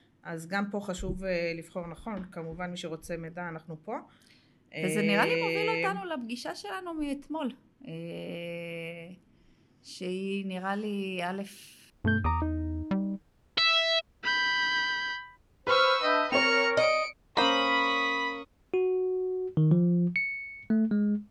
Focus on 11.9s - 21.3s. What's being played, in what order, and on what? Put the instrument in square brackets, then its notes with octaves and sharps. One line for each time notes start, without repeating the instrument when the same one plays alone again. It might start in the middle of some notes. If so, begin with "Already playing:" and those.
[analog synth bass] G2 [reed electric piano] B2 A3 G6
[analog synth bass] E2 [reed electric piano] A#5 D6 D#6
[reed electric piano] D#4
[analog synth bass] G3
[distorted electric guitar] E5
[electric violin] B5 G6
[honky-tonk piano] B4 [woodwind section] C5 F6 [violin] C#6 E6
[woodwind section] D4 E5 G5 [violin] D#5
[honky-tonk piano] C4 C#5 [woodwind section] A#4 [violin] C#7 F7
[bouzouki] D#5 [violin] C#7 D7
[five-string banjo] A#3 C5 [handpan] C#4 A#4 [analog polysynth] B5 [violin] C#6 D#6
[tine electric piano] F#4
D#3
F3
C#7
A3
G#3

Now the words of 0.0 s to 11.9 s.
אז גם פה חשוב אה, לבחור נכון, כמובן מי שרוצה מידע אנחנו פה. וזה נראה לי אה, מוביל אותנו לפגישה שלנו מאתמול, אה, שהיא נראה לי, א',